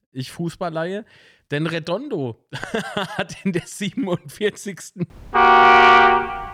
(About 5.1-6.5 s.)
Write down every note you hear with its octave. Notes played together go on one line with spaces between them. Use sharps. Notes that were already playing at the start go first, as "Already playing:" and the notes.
A#3 F#4 G4